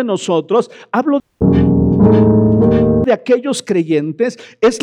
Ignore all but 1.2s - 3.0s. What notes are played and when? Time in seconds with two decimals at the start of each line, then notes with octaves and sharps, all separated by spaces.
1.41 E1 D#2 D#3 F#3 C#4
2.00 A2 G#3 D#4 A4
2.59 D#2 D#3 A3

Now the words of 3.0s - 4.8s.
de aquellos creyentes, es